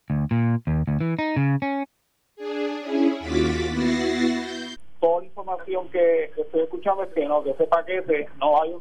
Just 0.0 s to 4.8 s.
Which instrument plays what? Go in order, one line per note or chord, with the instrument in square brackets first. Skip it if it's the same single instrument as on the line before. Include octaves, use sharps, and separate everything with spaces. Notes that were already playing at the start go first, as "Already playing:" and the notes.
[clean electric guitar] D2
A#2
D#2
D2
E3
D#4
C#3
C#4
[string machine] D4 G#4
C#4 E4 G#4
D#2 F4 F#4 D6 A6 B6
B3 E4 F#4 A6 A#6 C7
G6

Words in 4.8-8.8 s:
Toda la información que, estoy escuchando es que no, que ese paquete no hay un